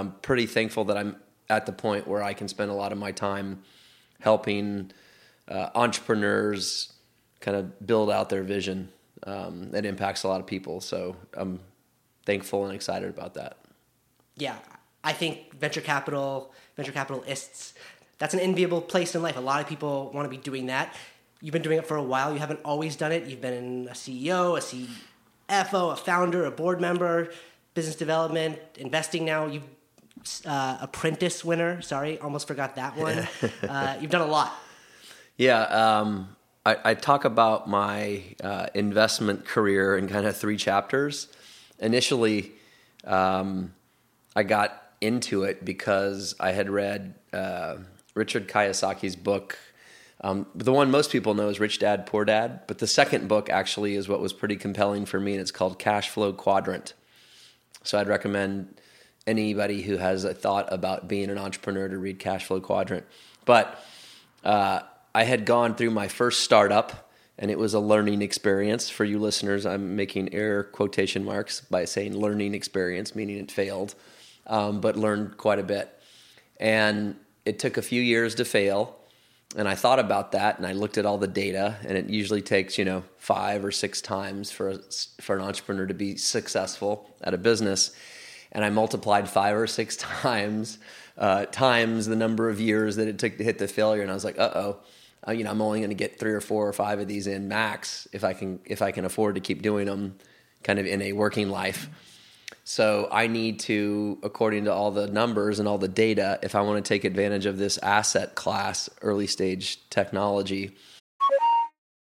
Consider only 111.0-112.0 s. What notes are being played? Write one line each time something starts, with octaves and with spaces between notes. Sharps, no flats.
C#6
C#5
A#5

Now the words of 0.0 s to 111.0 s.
um, pretty thankful that I'm at the point where I can spend a lot of my time helping uh, entrepreneurs kind of build out their vision um, that impacts a lot of people. So, I'm thankful and excited about that. Yeah, I think venture capital, venture capitalists that's an enviable place in life. A lot of people want to be doing that. You've been doing it for a while. You haven't always done it. You've been a CEO, a CFO, a founder, a board member, business development, investing now. You've uh, apprentice winner. Sorry, almost forgot that one. uh, you've done a lot. Yeah, um, I, I, talk about my uh, investment career in kind of three chapters. Initially, um, I got into it because I had read uh, Richard Kiyosaki's book. Um, the one most people know is Rich Dad Poor Dad, but the second book actually is what was pretty compelling for me, and it's called Cash Flow Quadrant. So I'd recommend anybody who has a thought about being an entrepreneur to read Cash Flow Quadrant. But uh, I had gone through my first startup, and it was a learning experience. For you listeners, I'm making air quotation marks by saying learning experience, meaning it failed, um, but learned quite a bit. And it took a few years to fail and I thought about that and I looked at all the data and it usually takes, you know, 5 or 6 times for a, for an entrepreneur to be successful at a business and I multiplied 5 or 6 times uh, times the number of years that it took to hit the failure and I was like, "Uh-oh. Uh, you know, I'm only going to get 3 or 4 or 5 of these in max if I can if I can afford to keep doing them kind of in a working life." So I need to, according to all the numbers and all the data, if I want to take advantage of this asset class, early stage technology,